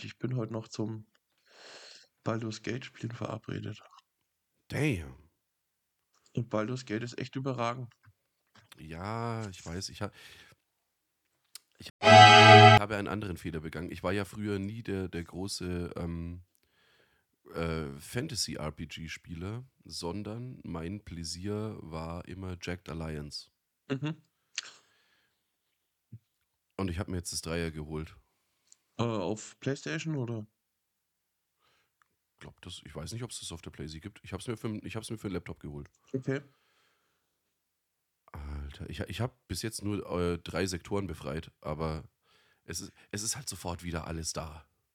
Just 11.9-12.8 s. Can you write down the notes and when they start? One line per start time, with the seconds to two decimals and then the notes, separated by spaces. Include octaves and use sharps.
12.03 A2 G#4 E5 F#5 G#5 G6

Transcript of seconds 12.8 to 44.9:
habe einen anderen Fehler begangen. Ich war ja früher nie der, der große ähm, äh, Fantasy-RPG-Spieler, sondern mein Pläsier war immer Jacked Alliance. Mhm. Und ich habe mir jetzt das Dreier geholt. Äh, auf Playstation oder? Glaub das, ich weiß nicht, ob es das auf der PlayStation gibt. Ich habe es mir, für, ich mir für einen Laptop geholt. Okay. Alter, ich, ich habe bis jetzt nur äh, drei Sektoren befreit, aber es ist, es ist halt sofort wieder alles da.